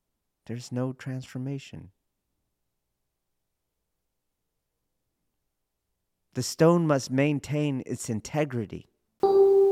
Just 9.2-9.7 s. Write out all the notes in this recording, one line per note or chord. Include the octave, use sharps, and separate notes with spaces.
G4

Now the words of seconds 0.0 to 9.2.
there's no transformation. The stone must maintain its integrity,